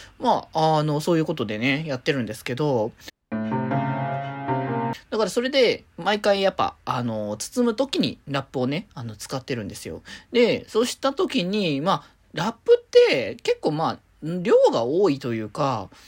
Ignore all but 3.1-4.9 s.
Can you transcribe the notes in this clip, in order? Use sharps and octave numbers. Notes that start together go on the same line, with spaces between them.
A2
C3
C#3
C3
A#2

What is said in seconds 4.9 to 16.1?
だからそれで、毎回やっぱ、あの、包む時にラップをね、あの、使ってるんですよ。で、そうした時に、まあ、ラップって結構まあ、量が多いというか、